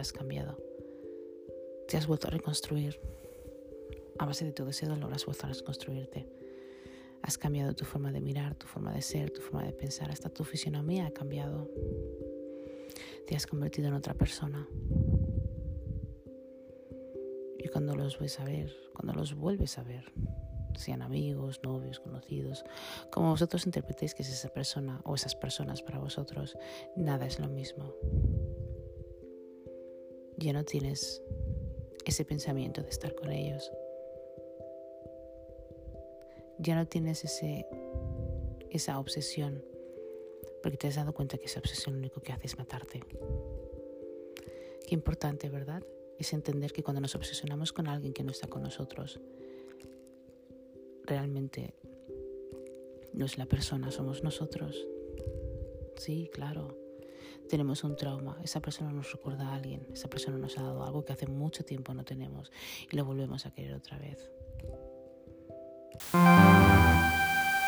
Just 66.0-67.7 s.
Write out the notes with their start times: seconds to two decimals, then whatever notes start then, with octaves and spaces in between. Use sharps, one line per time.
66.14 F3
66.26 G5
66.37 G2
66.60 E2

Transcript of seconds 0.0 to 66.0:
has cambiado. Te has vuelto a reconstruir. A base de todo ese dolor has vuelto a reconstruirte. Has cambiado tu forma de mirar, tu forma de ser, tu forma de pensar, hasta tu fisionomía ha cambiado. Te has convertido en otra persona. Cuando los ves a ver, cuando los vuelves a ver, sean amigos, novios, conocidos, como vosotros interpretéis que es esa persona o esas personas para vosotros, nada es lo mismo. Ya no tienes ese pensamiento de estar con ellos ya no tienes ese, esa obsesión, porque te has dado cuenta que esa obsesión lo único que hace es matarte. Qué importante, ¿verdad? Es entender que cuando nos obsesionamos con alguien que no está con nosotros, realmente no es la persona, somos nosotros. Sí, claro. Tenemos un trauma, esa persona nos recuerda a alguien, esa persona nos ha dado algo que hace mucho tiempo no tenemos y lo volvemos a querer otra vez.